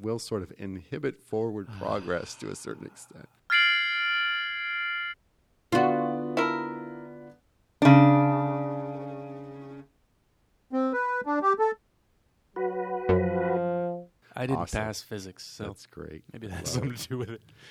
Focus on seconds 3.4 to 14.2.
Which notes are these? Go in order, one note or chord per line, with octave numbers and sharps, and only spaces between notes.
F6 G#6 A6 C7 D7 F#7
D3 B3 F4 F#4 D5
E4 A#4
C#3 D4
C4
B4
D4
G4
A4
F#3 F#4 B4
F#2 F3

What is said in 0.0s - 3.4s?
will sort of inhibit forward progress to a certain extent